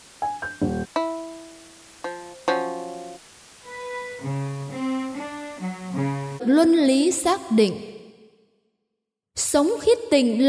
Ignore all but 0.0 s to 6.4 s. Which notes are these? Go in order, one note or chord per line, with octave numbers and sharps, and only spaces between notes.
G#5
G6
D#1
E4
F3
F3 F#3 C#4
B4
C#3
C4
D4
F#3
C#3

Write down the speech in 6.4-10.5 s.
luân lý xác định. Sống khiết tịnh